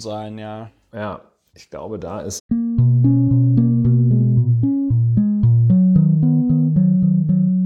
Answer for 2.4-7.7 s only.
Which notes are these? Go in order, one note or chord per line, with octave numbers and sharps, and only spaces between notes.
A#3
B2
C#4
B2
A#3
B2
G#3
A#2
C#4
A#2
G#3
A#2
F#3
D#3
B3
D#3
F#3
D#3
F#3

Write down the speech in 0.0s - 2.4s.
sein, ja. Ja, ich glaube, da ist